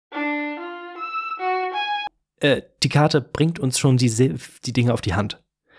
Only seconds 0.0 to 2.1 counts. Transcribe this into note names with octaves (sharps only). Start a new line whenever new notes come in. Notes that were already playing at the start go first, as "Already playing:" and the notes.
D4
F4
E6
F#4
G#5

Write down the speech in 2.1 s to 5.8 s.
äh, die Karte bringt uns schon die, die Dinge auf die Hand.